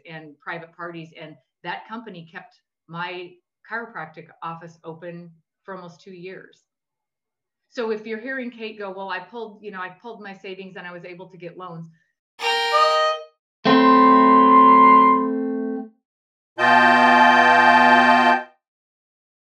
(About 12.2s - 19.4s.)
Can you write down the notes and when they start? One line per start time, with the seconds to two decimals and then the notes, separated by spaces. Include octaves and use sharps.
12.39 A#4 G5
12.74 D#5
13.66 F#3 A3 C4 B5 C6
16.59 B2 F4 D#5 G5 A5 G6